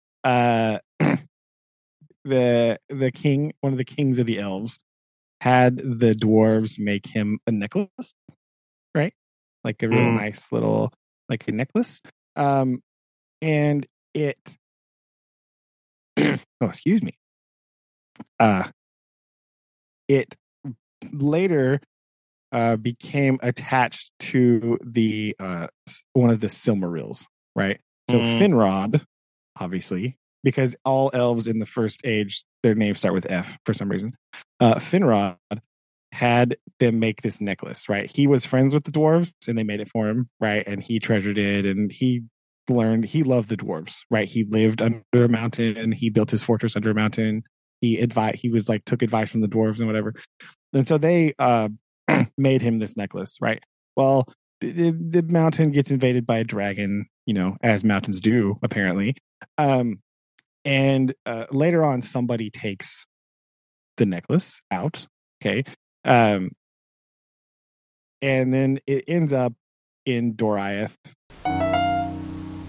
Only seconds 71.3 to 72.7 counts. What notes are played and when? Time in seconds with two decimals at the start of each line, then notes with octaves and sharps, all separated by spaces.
71.45 F#2 D#3 F#5
71.60 E5
71.73 F5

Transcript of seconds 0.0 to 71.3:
Uh, the the king, one of the kings of the elves, had the dwarves make him a necklace, right? Like a real Mm. nice little, like a necklace. Um, and it, oh, excuse me. Uh, it later uh, became attached to the uh, one of the Silmarils, right? So Mm. Finrod, obviously, because all elves in the first age, their names start with F for some reason. Uh, Finrod had them make this necklace, right? He was friends with the dwarves and they made it for him, right? And he treasured it and he learned he loved the dwarves, right? He lived under a mountain, and he built his fortress under a mountain. He advi- he was like took advice from the dwarves and whatever. And so they uh made him this necklace, right? Well, the, the mountain gets invaded by a dragon, you know, as mountains do, apparently. Um, and uh, later on, somebody takes the necklace out. Okay. Um, and then it ends up in Doriath